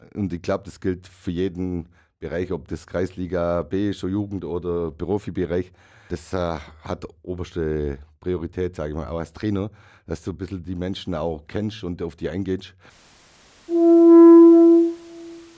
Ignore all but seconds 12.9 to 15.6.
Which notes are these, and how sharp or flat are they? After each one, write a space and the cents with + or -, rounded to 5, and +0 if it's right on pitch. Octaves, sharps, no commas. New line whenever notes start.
E4 +30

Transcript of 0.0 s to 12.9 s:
Und ich glaube, das gilt für jeden Bereich, ob das Kreisliga B ist, Jugend oder Profibereich. Das äh, hat oberste Priorität, sage ich mal, auch als Trainer, dass du ein bisschen die Menschen auch kennst und auf die eingehst.